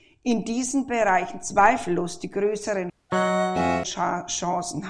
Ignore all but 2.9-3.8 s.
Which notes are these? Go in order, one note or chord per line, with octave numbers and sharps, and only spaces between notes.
F#3 D#5 F#5
F2 F4 F#4 E5 G#5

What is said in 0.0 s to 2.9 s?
in diesen Bereichen zweifellos die größeren